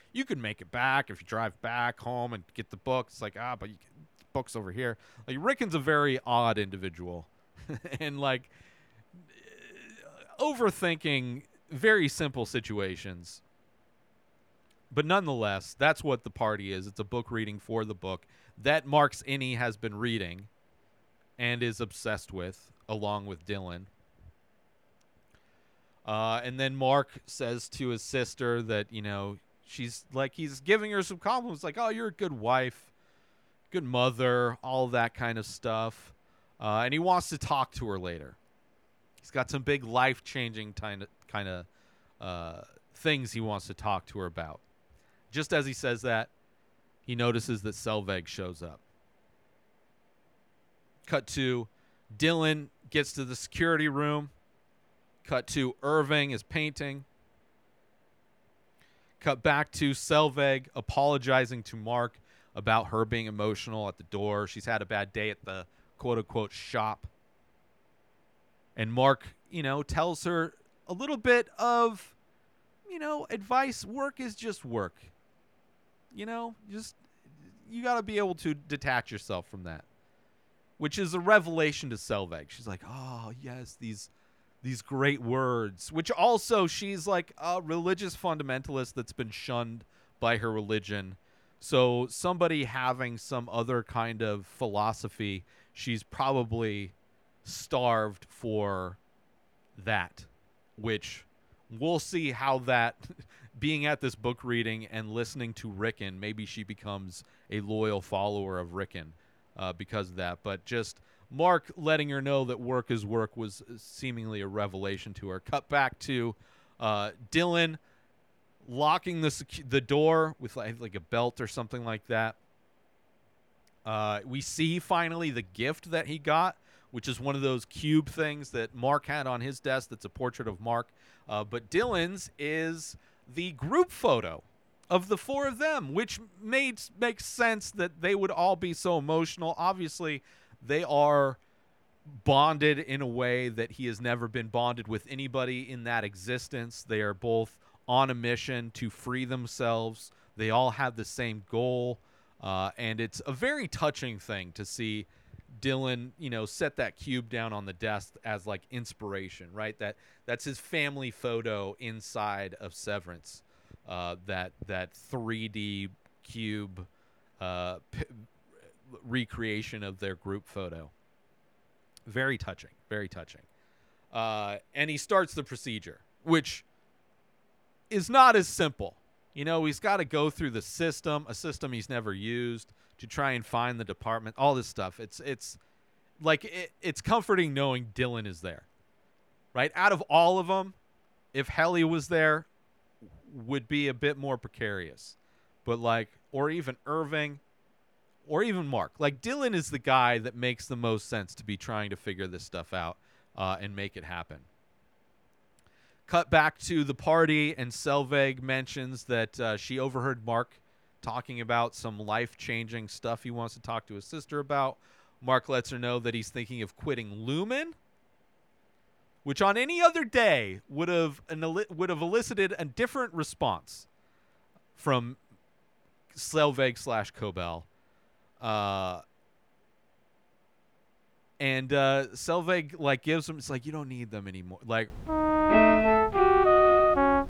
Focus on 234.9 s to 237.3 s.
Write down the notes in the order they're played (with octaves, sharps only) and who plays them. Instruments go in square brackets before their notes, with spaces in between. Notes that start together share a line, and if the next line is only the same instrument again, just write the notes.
[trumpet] D#4
[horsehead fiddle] A3 E5
[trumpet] A4
[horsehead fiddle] F#4 [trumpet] G4
[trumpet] D#5
C#4